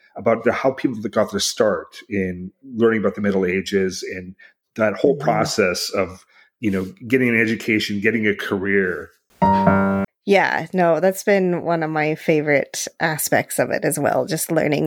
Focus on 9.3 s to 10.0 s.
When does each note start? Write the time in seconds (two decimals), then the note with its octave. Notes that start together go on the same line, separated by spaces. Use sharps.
9.42 G2 A#5
9.67 G2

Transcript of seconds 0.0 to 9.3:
about the, how people got their start in learning about the Middle Ages and that whole Mhm. process of you know getting an education, getting a career.